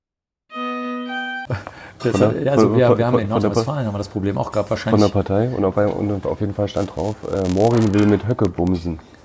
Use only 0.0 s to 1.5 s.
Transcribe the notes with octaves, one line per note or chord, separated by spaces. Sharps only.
B3 D#5
G5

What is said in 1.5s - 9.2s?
Das hat, der- also von- wir, wir haben von- in Nordrhein-Westfalen haben wir das Problem auch gehabt, Von der wahrscheinlich. Partei. Und auf, und auf jeden Fall stand drauf, äh, Moring will mit Höcke bumsen.